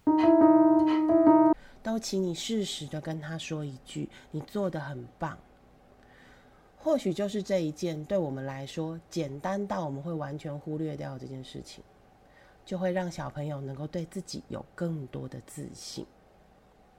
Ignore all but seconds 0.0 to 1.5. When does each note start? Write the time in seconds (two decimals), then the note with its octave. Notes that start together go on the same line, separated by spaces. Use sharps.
0.07 D#4
0.23 E4
0.41 D#4
1.09 E4
1.27 D#4